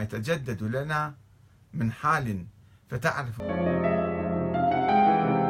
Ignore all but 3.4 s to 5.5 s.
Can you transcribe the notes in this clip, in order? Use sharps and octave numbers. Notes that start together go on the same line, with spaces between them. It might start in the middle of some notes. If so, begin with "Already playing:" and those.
Already playing: F2 G#3 D5
F3 C#5
C3 D#5
G#3 E5
F2
F3
C3
C3 F5
C3 F#5
G#3 G5
E3
C3